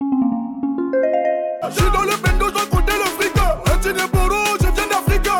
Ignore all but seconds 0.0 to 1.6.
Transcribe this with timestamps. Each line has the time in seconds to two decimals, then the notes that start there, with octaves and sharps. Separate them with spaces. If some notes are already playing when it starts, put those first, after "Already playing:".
0.01 C#4
0.12 C4
0.22 A#3
0.32 A#3
0.63 C#4
0.78 F4
0.93 C5
1.03 D#5
1.13 F5
1.25 D#5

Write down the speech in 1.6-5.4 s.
J'suis dans le bendo, j'dois compter le fric. Un tine poro, je viens d'Afrique.